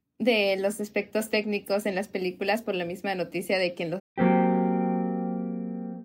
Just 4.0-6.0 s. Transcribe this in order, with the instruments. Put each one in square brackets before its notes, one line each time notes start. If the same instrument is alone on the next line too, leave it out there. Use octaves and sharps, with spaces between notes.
[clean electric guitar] F#3 A#3 C4 G4